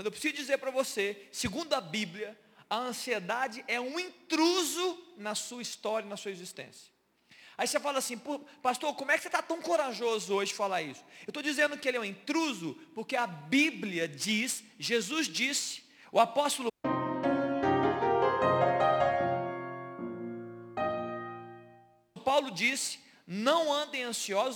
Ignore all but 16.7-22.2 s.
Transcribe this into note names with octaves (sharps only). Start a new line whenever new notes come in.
C3 F3 C4 D#4
C#4 F4
C3 F3 D#4 G4
F4 G#4
G4 A#4
G#4 C5
C3 F3 C5 D#5
C#5 F5
D#5 G5
C#5 F5
C3 F3
A#2 F3
A#2 F3 D#5 G5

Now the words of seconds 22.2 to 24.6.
Paulo disse: não andem ansiosos,